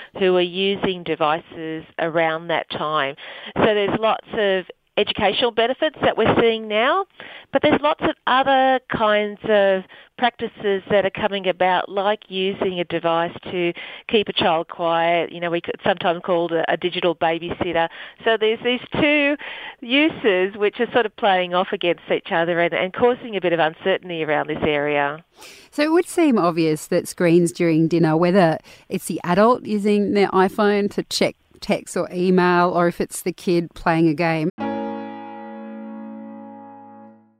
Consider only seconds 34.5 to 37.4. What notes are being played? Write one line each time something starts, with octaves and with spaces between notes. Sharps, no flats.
A2 C#4 A#4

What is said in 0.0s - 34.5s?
who are using devices around that time. So there's lots of educational benefits that we're seeing now, but there's lots of other kinds of practices that are coming about, like using a device to keep a child quiet. You know, we could sometimes called a, a digital babysitter. So there's these two uses which are sort of playing off against each other and, and causing a bit of uncertainty around this area. So it would seem obvious that screens during dinner, whether it's the adult using their iPhone to check text or email, or if it's the kid playing a game.